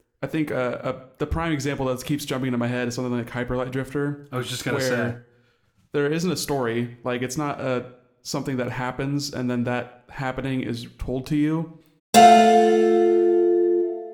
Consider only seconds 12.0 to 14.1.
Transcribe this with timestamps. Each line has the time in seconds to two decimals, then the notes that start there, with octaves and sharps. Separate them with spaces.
12.14 A3 F4 A4 F#5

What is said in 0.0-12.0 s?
I think uh, uh, the prime example that keeps jumping into my head is something like Hyperlight Drifter. I was just gonna where say. There isn't a story. Like it's not a something that happens and then that happening is told to you.